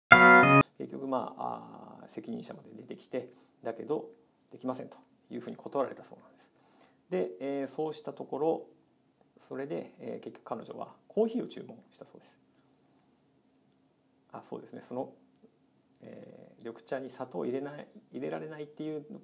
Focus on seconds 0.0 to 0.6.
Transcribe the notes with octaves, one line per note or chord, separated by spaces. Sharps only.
F#3 B3 F5
C#3 D#5